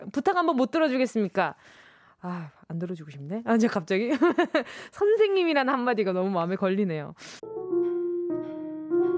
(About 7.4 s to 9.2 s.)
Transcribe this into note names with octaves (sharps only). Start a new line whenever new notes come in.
A4
F#4
F4
D#4
F4
F#4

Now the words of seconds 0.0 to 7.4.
부탁 한 번 못 들어주겠습니까? 아, 안 들어주고 싶네? 아, 이제 갑자기? 선생님이란 한마디가 너무 마음에 걸리네요.